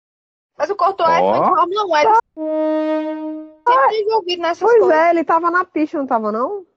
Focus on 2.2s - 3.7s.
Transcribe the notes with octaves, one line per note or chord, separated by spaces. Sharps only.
D#4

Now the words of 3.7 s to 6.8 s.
sempre envolvido nessas pois coisas. Pois é, ele tava na pista, não tava não?